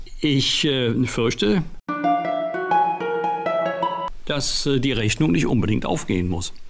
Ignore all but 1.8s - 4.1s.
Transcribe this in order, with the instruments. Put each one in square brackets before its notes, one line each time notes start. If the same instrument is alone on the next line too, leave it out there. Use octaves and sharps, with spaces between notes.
[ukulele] D4
F5
E5
F#4
G#5
A#4
G#5
E5
C#5
B5